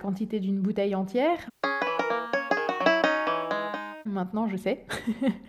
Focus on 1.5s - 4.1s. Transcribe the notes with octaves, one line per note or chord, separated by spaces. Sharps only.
C#4 G#4
B4
E3
A#4
A#3
C#4 C#5
G#4
D#3
F#4
F#3
E4
C#4 D#4
E3
G#3
D#4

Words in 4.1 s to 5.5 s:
Maintenant, je sais.